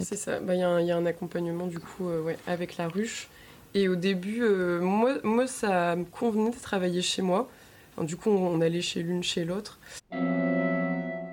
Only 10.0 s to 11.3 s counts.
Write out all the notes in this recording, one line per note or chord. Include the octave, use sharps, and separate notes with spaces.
F3 F#3 B3 C4 E5 F5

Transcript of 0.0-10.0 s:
C'est ça. Bah, Il y, a un- il y a un accompagnement du coup euh, ouais, avec la ruche. Et au début, euh, moi, moi, ça me convenait de travailler chez moi. du coup, on allait chez l'une, chez l'autre.